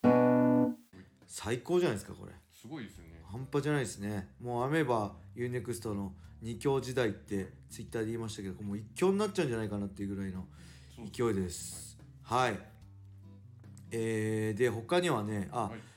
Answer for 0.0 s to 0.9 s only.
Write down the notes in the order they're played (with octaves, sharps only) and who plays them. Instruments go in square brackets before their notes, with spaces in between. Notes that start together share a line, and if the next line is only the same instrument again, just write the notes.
[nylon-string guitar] B2 B3 D4 G#5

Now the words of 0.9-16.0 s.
最高じゃないですかこれ。すごいですよね。半端じゃないですね。もうアメーバ UNEXT の2強時代ってツイッターで言いましたけどもう1強になっちゃうんじゃないかなっていうぐらいの 勢いです。はい、えー、で他にはねあ、はい。